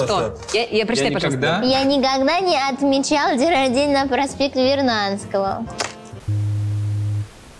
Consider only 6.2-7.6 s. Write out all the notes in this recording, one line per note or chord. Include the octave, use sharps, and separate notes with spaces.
G#2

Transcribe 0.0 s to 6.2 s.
Что? Я, я прочитай, Я пожалуйста. никогда... Я никогда не отмечала день рождения на проспекте Вернадского.